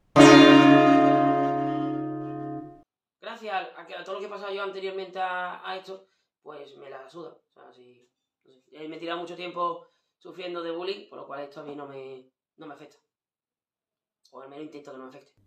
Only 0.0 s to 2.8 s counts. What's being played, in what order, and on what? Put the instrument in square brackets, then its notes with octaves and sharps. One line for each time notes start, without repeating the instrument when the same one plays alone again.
[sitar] C#3 D#4 F4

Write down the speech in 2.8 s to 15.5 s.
gracias a, a que- a todo lo que he pasado yo anteriormente a, a esto, pues me la suda. O sea, sí, no sé, eh, me he tirado mucho tiempo sufriendo de bullying, por lo cual esto a mí no me, no me afecta. O al menos intento que no me afecte.